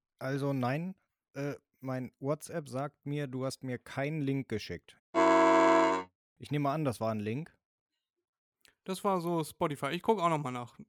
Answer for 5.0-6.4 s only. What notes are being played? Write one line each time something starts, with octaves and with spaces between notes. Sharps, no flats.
F#2 E4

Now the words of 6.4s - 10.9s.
Ich nehme an, das war ein Link. Das war so Spotify. Ich gucke auch nochmal nach.